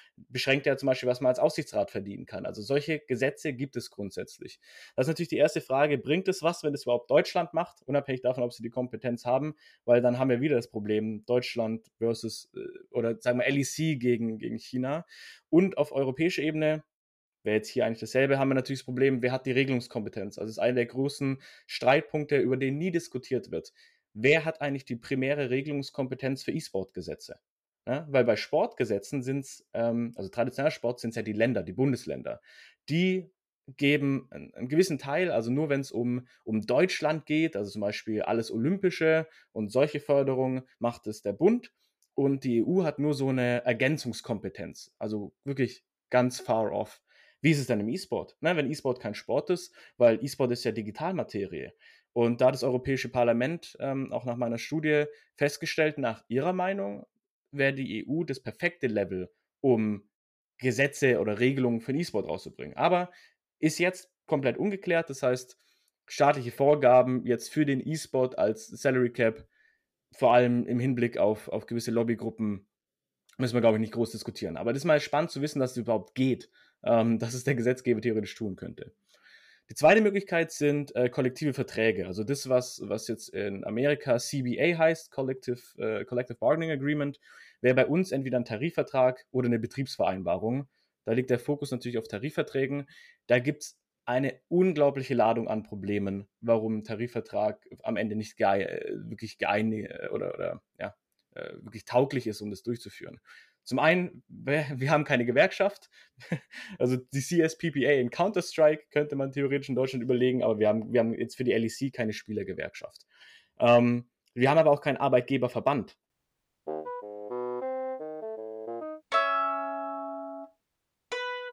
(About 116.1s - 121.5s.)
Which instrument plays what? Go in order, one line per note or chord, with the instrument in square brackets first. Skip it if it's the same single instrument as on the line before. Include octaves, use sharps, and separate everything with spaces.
[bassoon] D#2
B4
G#2
B2
C4
D#3
A3
A2
A#2
D#4
[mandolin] C#4 E5
B4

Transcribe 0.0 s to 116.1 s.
Beschränkt ja zum Beispiel, was man als Aufsichtsrat verdienen kann. Also solche Gesetze gibt es grundsätzlich. Das ist natürlich die erste Frage. Bringt es was, wenn es überhaupt Deutschland macht? Unabhängig davon, ob sie die Kompetenz haben. Weil dann haben wir wieder das Problem Deutschland versus, äh, oder sagen wir LEC gegen, gegen China. Und auf europäischer Ebene wäre jetzt hier eigentlich dasselbe, haben wir natürlich das Problem, wer hat die Regelungskompetenz? Also es ist einer der großen Streitpunkte, über den nie diskutiert wird wer hat eigentlich die primäre Regelungskompetenz für E-Sport-Gesetze? Ja, weil bei Sportgesetzen sind es, ähm, also traditioneller Sport sind es ja die Länder, die Bundesländer. Die geben einen, einen gewissen Teil, also nur wenn es um, um Deutschland geht, also zum Beispiel alles Olympische und solche Förderungen macht es der Bund und die EU hat nur so eine Ergänzungskompetenz, also wirklich ganz far off. Wie ist es denn im E-Sport? Na, wenn E-Sport kein Sport ist, weil E-Sport ist ja Digitalmaterie. Und da das Europäische Parlament ähm, auch nach meiner Studie festgestellt, nach ihrer Meinung wäre die EU das perfekte Level, um Gesetze oder Regelungen für den E-Sport rauszubringen. Aber ist jetzt komplett ungeklärt. Das heißt, staatliche Vorgaben jetzt für den E-Sport als Salary Cap, vor allem im Hinblick auf, auf gewisse Lobbygruppen, müssen wir, glaube ich, nicht groß diskutieren. Aber das ist mal spannend zu wissen, dass es überhaupt geht, ähm, dass es der Gesetzgeber theoretisch tun könnte. Die zweite Möglichkeit sind äh, kollektive Verträge. Also das, was, was jetzt in Amerika CBA heißt, Collective, äh, Collective Bargaining Agreement, wäre bei uns entweder ein Tarifvertrag oder eine Betriebsvereinbarung. Da liegt der Fokus natürlich auf Tarifverträgen. Da gibt's eine unglaubliche Ladung an Problemen, warum ein Tarifvertrag am Ende nicht geeig wirklich geeinigt oder, oder ja, äh, wirklich tauglich ist, um das durchzuführen. Zum einen, wir haben keine Gewerkschaft. Also die CSPPA in Counter-Strike könnte man theoretisch in Deutschland überlegen, aber wir haben, wir haben jetzt für die LEC keine Spielergewerkschaft. Ähm, wir haben aber auch keinen Arbeitgeberverband.